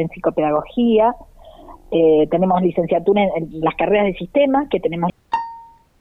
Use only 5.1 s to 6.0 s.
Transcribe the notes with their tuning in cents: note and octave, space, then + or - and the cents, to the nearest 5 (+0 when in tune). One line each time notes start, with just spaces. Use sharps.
A#5 -20